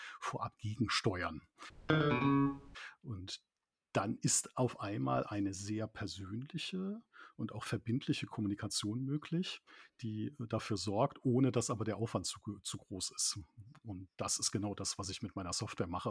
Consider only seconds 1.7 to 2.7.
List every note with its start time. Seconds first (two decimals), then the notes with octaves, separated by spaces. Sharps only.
1.90 D#3
2.01 D3
2.11 B2
2.21 C#3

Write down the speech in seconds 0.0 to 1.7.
vorab gegensteuern.